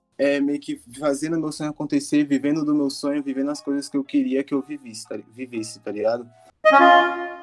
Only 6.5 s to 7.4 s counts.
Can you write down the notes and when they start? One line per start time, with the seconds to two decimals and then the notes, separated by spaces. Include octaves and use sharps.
6.65 D#5
6.72 C#4
6.80 F4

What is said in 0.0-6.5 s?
é, meio que fazendo meu sonho acontecer, vivendo do meu sonho, vivendo as coisas que eu queria que eu vivesse, tá, vivesse, tá ligado?